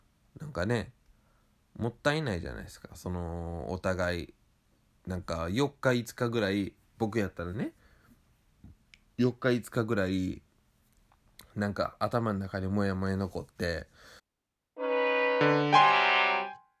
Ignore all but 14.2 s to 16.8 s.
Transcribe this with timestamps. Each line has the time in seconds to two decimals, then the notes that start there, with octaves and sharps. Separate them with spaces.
14.79 C#4 D#4 B4
15.41 D3
15.73 C3 F#3 G3 G5 G#5 C6